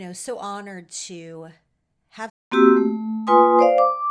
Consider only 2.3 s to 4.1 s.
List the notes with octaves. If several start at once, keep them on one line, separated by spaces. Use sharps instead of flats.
A#3 C4 F#4 G4 E6
A3
A#3 F4 B4 G#5 C6 D#6
C5 D5 F5
D6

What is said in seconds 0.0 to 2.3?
know, so honored to have